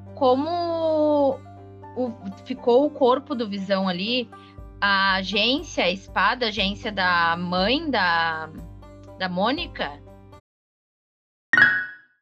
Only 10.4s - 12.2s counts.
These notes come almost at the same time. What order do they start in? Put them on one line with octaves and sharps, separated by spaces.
A#6 F#6 G#6